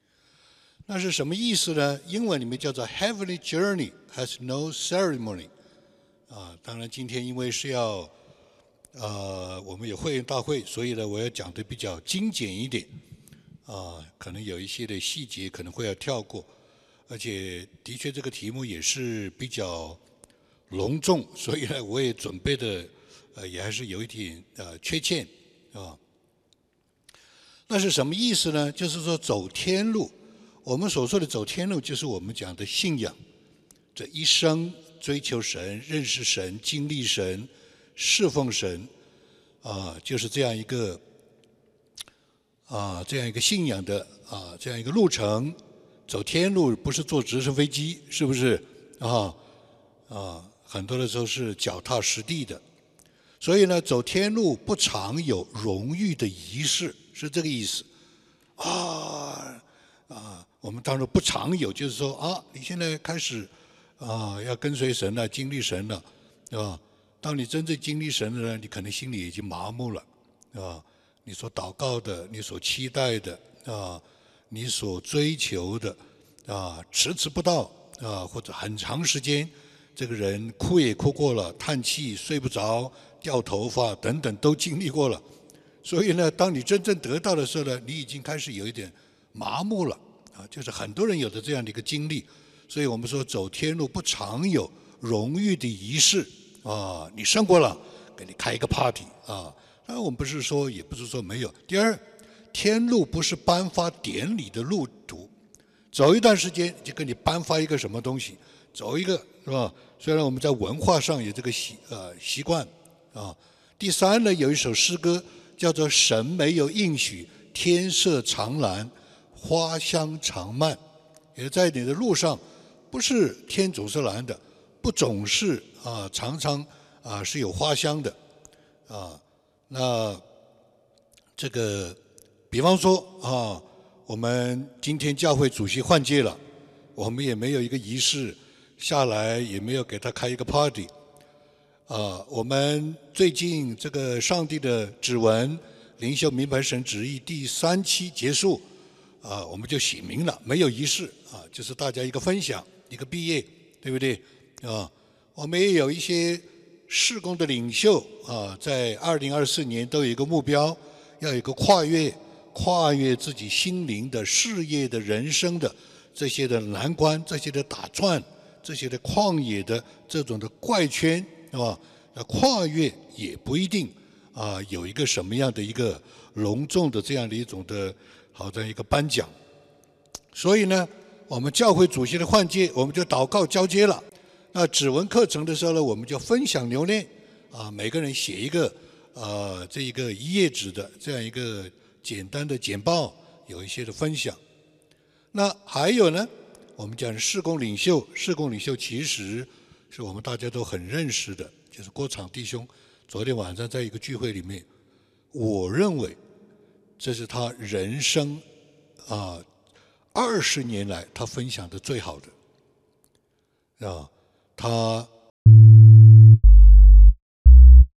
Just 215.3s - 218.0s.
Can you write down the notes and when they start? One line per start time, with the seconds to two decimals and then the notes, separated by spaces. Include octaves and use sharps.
215.46 A2
216.44 G1
217.46 B1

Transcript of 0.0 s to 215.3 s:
那是什么意思呢？英文里面叫做 “Heavenly journey has no ceremony”，啊，当然今天因为是要呃我们有会员大会，所以呢我要讲的比较精简一点，啊，可能有一些的细节可能会要跳过，而且的确这个题目也是比较。隆重， 所以呢，我也准备的，呃，也还是有一点呃缺欠，啊。那是什么意思呢？就是说走天路，我们所说的走天路，就是我们讲的信仰，这一生追求神、认识神、经历神、侍奉神，啊，就是这样一个，啊，这样一个信仰的啊，这样一个路程。走天路不是坐直升飞机，是不是？啊，啊。很多的时候是脚踏实地的，所以呢，走天路不常有荣誉的仪式，是这个意思。啊啊，我们当然不常有，就是说啊，你现在开始啊要跟随神了，经历神了，对吧？当你真正经历神了呢，你可能心里已经麻木了，啊，你所祷告的，你所期待的，啊，你所追求的，啊，迟迟不到，啊，或者很长时间。这个人哭也哭过了，叹气、睡不着、掉头发等等都经历过了，所以呢，当你真正得到的时候呢，你已经开始有一点麻木了啊，就是很多人有的这样的一个经历，所以我们说走天路不常有荣誉的仪式啊，你胜过了，给你开一个 party 啊，当然我们不是说，也不是说没有。第二，天路不是颁发典礼的路途，走一段时间就给你颁发一个什么东西，走一个是吧？虽然我们在文化上有这个习呃习惯啊，第三呢，有一首诗歌叫做“神没有应许天色常蓝，花香常漫”，也在你的路上，不是天总是蓝的，不总是啊常常啊是有花香的啊。那这个，比方说啊，我们今天教会主席换届了，我们也没有一个仪式。下来也没有给他开一个 party，啊，我们最近这个上帝的指纹灵修明白神旨意第三期结束，啊，我们就写明了，没有仪式，啊，就是大家一个分享，一个毕业，对不对？啊，我们也有一些事工的领袖，啊，在二零二四年都有一个目标，要有一个跨越，跨越自己心灵的事业的人生的这些的难关，这些的打转。这些的旷野的这种的怪圈，是吧？那跨越也不一定啊，有一个什么样的一个隆重的这样的一种的，好的一个颁奖。所以呢，我们教会主席的换届，我们就祷告交接了。那指纹课程的时候呢，我们就分享留念啊，每个人写一个呃这一个一页纸的这样一个简单的简报，有一些的分享。那还有呢？我们讲事工领袖，事工领袖其实是我们大家都很认识的，就是郭场弟兄。昨天晚上在一个聚会里面，我认为这是他人生啊二十年来他分享的最好的啊，他